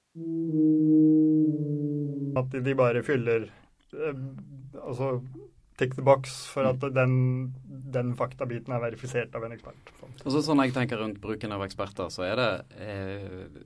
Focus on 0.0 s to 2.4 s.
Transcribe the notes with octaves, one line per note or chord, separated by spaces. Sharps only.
E3
D#3
D#3
D3
C#3